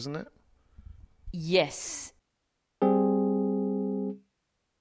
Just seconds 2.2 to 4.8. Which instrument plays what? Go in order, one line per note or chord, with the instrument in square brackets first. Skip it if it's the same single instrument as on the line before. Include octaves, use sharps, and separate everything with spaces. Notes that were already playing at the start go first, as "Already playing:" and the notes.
[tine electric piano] G3 C4 G#4